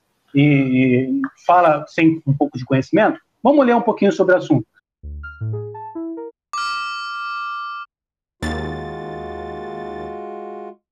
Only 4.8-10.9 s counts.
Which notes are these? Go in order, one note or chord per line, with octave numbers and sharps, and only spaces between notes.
D2
F6
A2
G#4
A5
E4
A#4
D6 F6
D#2 G#3 F4 F#4 A6